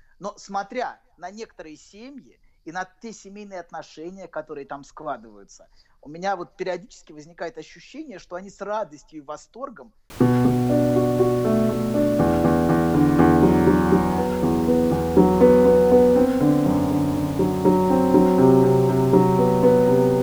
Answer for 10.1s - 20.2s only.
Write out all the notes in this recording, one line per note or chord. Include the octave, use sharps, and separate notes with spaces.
B2
B2
D4
F#4
F#4
A3
A3
D4
E2
E2
E2
D3
E2
F#3
F#3
F#3
B3
E2
B3
E2
F#3
B3
B3
B3
C4
D3
F#2
D3
D3
F#3
F#3
C4
F#3
C3
C3
C3
F#3
B3
B3
C3